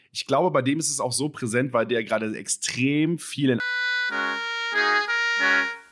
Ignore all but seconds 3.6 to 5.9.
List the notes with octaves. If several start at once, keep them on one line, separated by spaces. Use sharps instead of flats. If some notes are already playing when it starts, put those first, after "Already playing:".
Already playing: B4
G#3 C#4 F#4 A#4
A#3 D#4 F#4 G#4
A#4
G#3 C#4 F#4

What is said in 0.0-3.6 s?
Ich glaube, bei dem ist es auch so präsent, weil der gerade extrem viel in